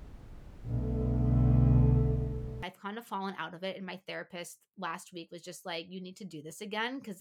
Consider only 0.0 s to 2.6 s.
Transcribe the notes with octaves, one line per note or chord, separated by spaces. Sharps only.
B1 D3 A3